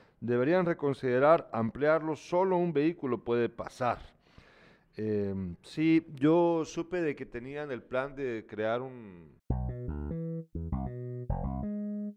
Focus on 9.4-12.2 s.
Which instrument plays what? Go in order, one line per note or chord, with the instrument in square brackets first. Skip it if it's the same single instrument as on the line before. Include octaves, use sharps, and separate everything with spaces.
[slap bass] B1
B2
D2
E3
E2
C2
B2
F1
C2
G#3